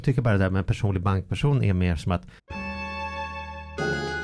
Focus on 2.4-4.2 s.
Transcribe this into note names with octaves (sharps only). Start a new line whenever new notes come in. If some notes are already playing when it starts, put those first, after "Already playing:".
D#2 G3 C#5 A5
D2 F3 G#4 G5 F#6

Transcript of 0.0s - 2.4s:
tycker bara det där med en personlig bankperson är mer som att